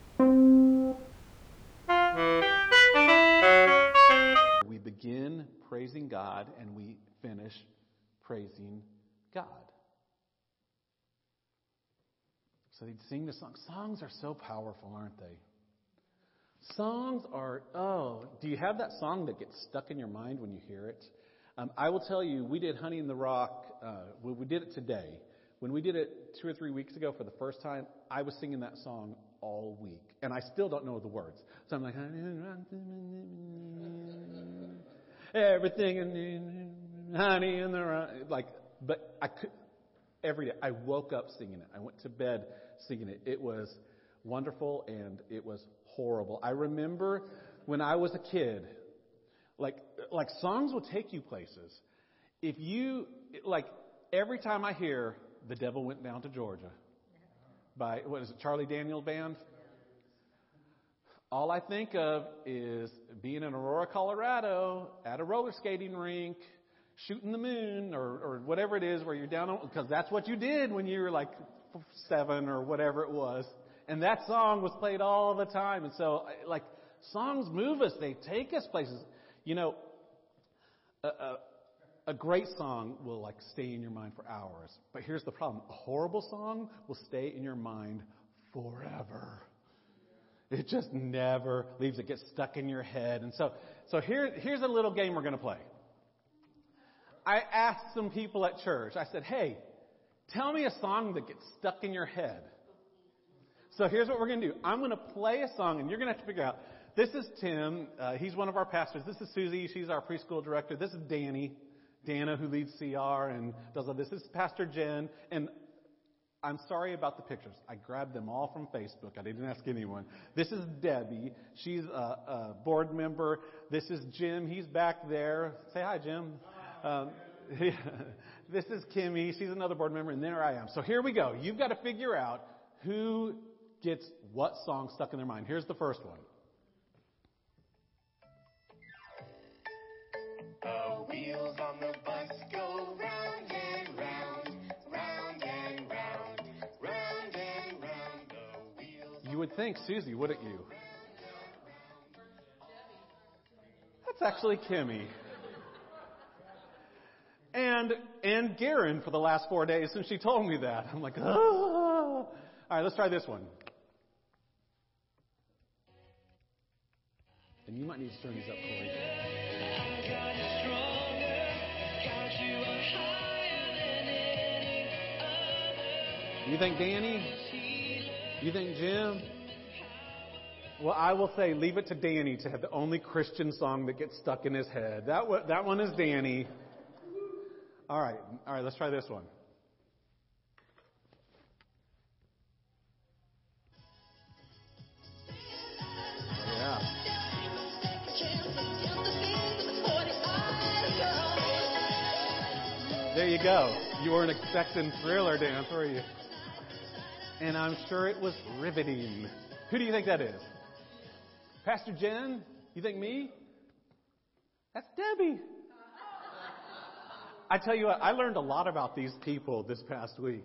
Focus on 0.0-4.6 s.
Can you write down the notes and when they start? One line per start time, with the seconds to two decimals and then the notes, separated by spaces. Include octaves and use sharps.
0.20 C4
1.89 F4
2.15 E3
2.41 G4
2.72 B4
2.95 D4
3.08 E4
3.42 F#3
3.67 C#4
3.94 C#5
4.10 C4
4.35 D#5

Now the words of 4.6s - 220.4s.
We begin praising God and we finish praising God. So they'd sing the song. Songs are so powerful, aren't they? Songs are, oh, do you have that song that gets stuck in your mind when you hear it? Um, I will tell you, we did Honey in the Rock, uh, we did it today. When we did it two or three weeks ago for the first time, I was singing that song all week. And I still don't know the words. So I'm like, everything in honey in the rock. like, but I could, every day, I woke up singing it. I went to bed singing it. It was wonderful and it was horrible. I remember when I was a kid, like, like songs will take you places. If you, like, every time I hear The Devil Went Down to Georgia, by, what is it, Charlie Daniel Band? All I think of is being in Aurora, Colorado, at a roller skating rink, shooting the moon, or, or whatever it is where you're down, because that's what you did when you were like seven or whatever it was. And that song was played all the time. And so, like, songs move us. They take us places. You know, a, a, great song will like stay in your mind for hours. But here's the problem. A horrible song will stay in your mind forever. It just never leaves. It gets stuck in your head. And so, so here, here's a little game we're going to play. I asked some people at church, I said, hey, tell me a song that gets stuck in your head. So here's what we're going to do. I'm going to play a song and you're going to have to figure out, this is Tim. Uh, he's one of our pastors. This is Susie. She's our preschool director. This is Danny. Dana, who leads CR and does all this. This is Pastor Jen. And I'm sorry about the pictures. I grabbed them all from Facebook. I didn't ask anyone. This is Debbie. She's a, a board member. This is Jim. He's back there. Say hi, Jim. Um, this is Kimmy. She's another board member. And there I am. So here we go. You've got to figure out who gets what song stuck in their mind. Here's the first one. Wheels on the bus go round and round, round and round, round and round. The wheels. You would think Susie, wouldn't you? That's actually Kimmy. And and Garen for the last four days since she told me that. I'm like, ah. All right, let's try this one. And you might need to turn these up, Corey. You think Danny? You think Jim? Well, I will say, leave it to Danny to have the only Christian song that gets stuck in his head. That one, that one is Danny. All right, all right. Let's try this one. Yeah. There you go. You weren't expecting thriller dance, were you? And I'm sure it was riveting. Who do you think that is? Pastor Jen? You think me? That's Debbie. I tell you what, I learned a lot about these people this past week.